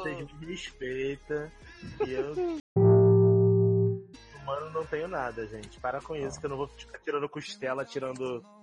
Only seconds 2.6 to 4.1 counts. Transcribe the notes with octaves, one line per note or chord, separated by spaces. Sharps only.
A2 F3 G4